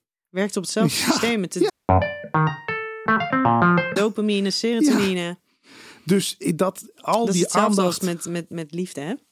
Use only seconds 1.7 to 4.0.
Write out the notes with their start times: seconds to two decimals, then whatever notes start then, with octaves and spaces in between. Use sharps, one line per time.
1.89 F#2
2.02 D5
2.34 D#3
2.47 A#5
2.68 A4
3.08 A3
3.20 F5
3.33 C4
3.45 A#2
3.62 F3
3.78 C5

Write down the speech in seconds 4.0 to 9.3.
dopamine, serotonine. Dus dat, al Dat die aandacht... als met, met, met liefde, hè?